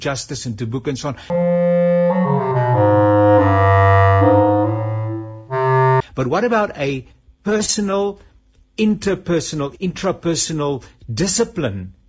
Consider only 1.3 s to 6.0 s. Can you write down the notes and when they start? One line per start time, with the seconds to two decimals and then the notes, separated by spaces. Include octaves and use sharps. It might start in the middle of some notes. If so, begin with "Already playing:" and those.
Already playing: F3
2.10 F#3
2.25 C#3
2.38 C3
2.53 B2
2.74 G#2
3.38 G2
4.22 G#2
4.64 A2
5.50 C3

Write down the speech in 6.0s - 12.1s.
But what about a personal, interpersonal, intrapersonal discipline.